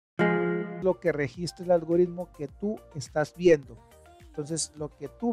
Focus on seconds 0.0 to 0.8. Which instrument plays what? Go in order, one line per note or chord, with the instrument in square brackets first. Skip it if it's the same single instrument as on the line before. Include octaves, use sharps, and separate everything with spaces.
[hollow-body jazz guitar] F3 G#3